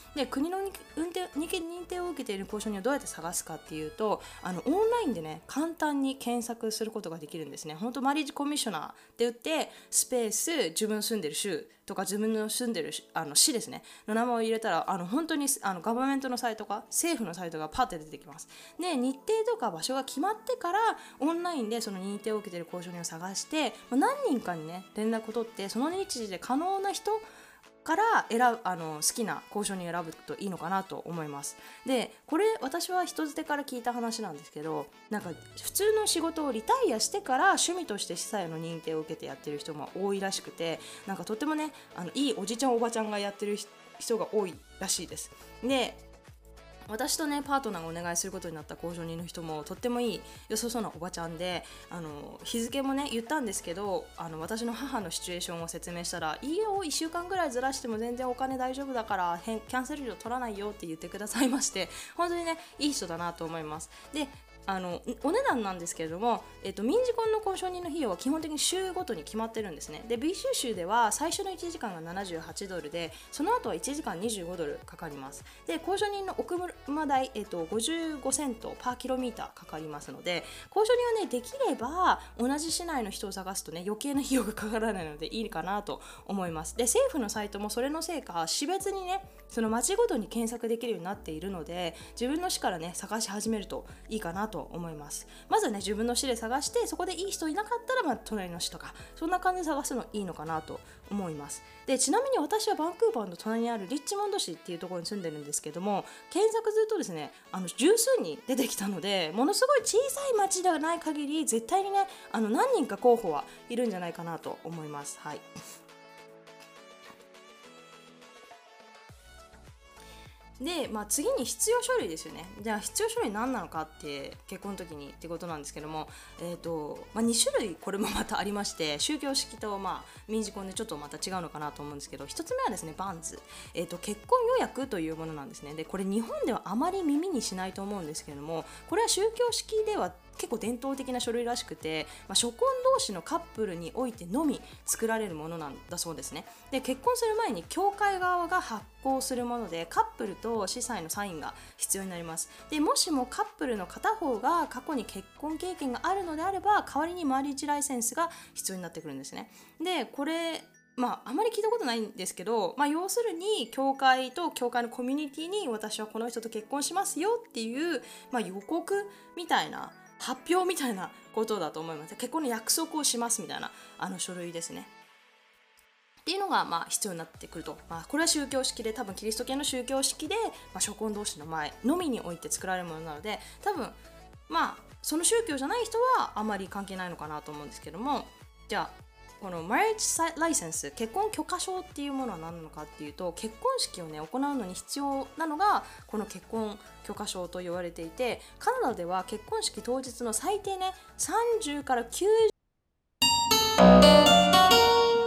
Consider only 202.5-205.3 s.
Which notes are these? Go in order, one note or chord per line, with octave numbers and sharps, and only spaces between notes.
A#5
A4
B1
D4
F5
F#4
A#4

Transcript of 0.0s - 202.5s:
で国の認定認定を受けている交渉人をどうやって探すかっていうとあのオンラインでね簡単に検索することができるんですね。本当マリージコミッショナーって言ってスペース自分住んでる州とか自分の住んでるあの市ですね。の名前を入れたらあの本当にあのガバメントのサイトか政府のサイトがパッて出てきます。で日程とか場所が決まってからオンラインでその認定を受けている交渉人を探して、ま、何人かにね連絡を取ってその日時で可能な人から選ぶあの好きな交渉に選ぶといいのかなと思います。でこれ私は人づてから聞いた話なんですけどなんか普通の仕事をリタイアしてから趣味として司祭の認定を受けてやってる人も多いらしくてなんかとってもねあのいいおじちゃんおばちゃんがやってる人が多いらしいです。で私とねパートナーがお願いすることになった工場人の人もとってもいい。よそそうなおばちゃんであの日付もね言ったんですけどあの私の母のシチュエーションを説明したら「いいよ1週間ぐらいずらしても全然お金大丈夫だからキャンセル料取らないよ」って言ってくださいまして本当にねいい人だなと思います。であのお値段なんですけれども、えっと、民事婚の交渉人の費用は基本的に週ごとに決まってるんですね。で BC 州では最初の1時間が78ドルでその後は1時間25ドルかかります。で交渉人のお車代、えっと、55セントパーキロミーターかかりますので交渉人はねできれば同じ市内の人を探すとね余計な費用がかからないのでいいかなと思います。で政府のサイトもそれのせいか市別にねその町ごとに検索できるようになっているので自分の市からね探し始めるといいかなとと思います。まずね自分の市で探してそこでいい人いなかったら、まあ、隣の市とかそんな感じで探すのいいのかなと思います。でちなみに私はバンクーバーの隣にあるリッチモンド市っていうところに住んでるんですけども検索するとですねあの十数人出てきたのでものすごい小さい町ではない限り絶対にねあの何人か候補はいるんじゃないかなと思います。はい。で、まあ、次に必要書類ですよね。じゃあ必要書類何なのかって結婚の時にってことなんですけども、えーとまあ、2種類これもまたありまして宗教式と、まあ、民事婚でちょっとまた違うのかなと思うんですけど1つ目はですねバンズ、えーと、結婚予約というものなんですね。でこれ日本ではあまり耳にしないと思うんですけれどもこれは宗教式では結構伝統的な書類らしくて、まあ、初婚同士のカップルにおいてのみ作られるものなんだそうですね。で結婚する前に教会側が発行するものでカップルと司祭のサインが必要になります。でもしもカップルの片方が過去に結婚経験があるのであれば代わりにマリッジライセンスが必要になってくるんですね。でこれまあ、あまり聞いたことないんですけど、まあ、要するに、教会と教会のコミュニティに私はこの人と結婚しますよっていう、まあ、予告みたいな発表みたいなことだと思います。結婚の約束をしますみたいなあの書類ですね。っていうのがまあ必要になってくると、まあ、これは宗教式で多分キリスト教の宗教式で、まあ、初婚同士の前のみにおいて作られるものなので多分まあその宗教じゃない人はあまり関係ないのかなと思うんですけども。じゃあ このマリッジライセンス結婚許可証っていうものは何なのかっていうと結婚式をね行うのに必要なのがこの結婚許可証と言われていてカナダでは結婚式当日の最低ね30から90